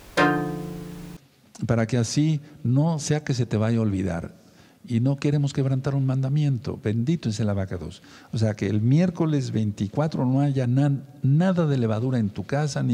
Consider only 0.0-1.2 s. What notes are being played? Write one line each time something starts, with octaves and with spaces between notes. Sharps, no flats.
D3 F3 D#4 F4 C5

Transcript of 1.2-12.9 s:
para que así no sea que se te vaya a olvidar. Y no queremos quebrantar un mandamiento. Bendito es el abacados. O sea, que el miércoles 24 no haya nada de levadura en tu casa, ni